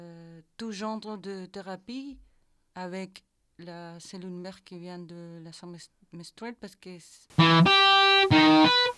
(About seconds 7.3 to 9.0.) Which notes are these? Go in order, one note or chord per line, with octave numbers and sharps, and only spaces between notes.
E3
G4
D#3
B4